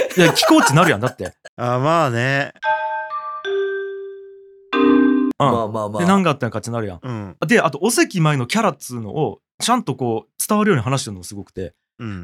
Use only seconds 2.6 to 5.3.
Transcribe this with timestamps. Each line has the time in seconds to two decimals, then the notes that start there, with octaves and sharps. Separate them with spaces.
2.63 D#5 A5 G6
3.10 D6
3.45 G4
4.73 C4 D4 D#4 G4 A#4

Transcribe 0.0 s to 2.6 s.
いや、聞こうってなるやん、だって。あまあね。